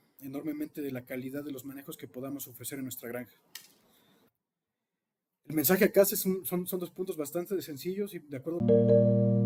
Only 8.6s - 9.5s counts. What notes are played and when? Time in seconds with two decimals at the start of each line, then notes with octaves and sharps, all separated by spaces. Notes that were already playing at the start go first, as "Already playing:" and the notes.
Already playing: A#2 G3 A#3
8.69 A#4 D5
8.89 A#4 D5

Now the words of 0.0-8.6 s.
enormemente de la calidad de los manejos que podamos ofrecer en nuestra granja. El mensaje acá son, son, dos puntos bastante sencillos y de acuerdo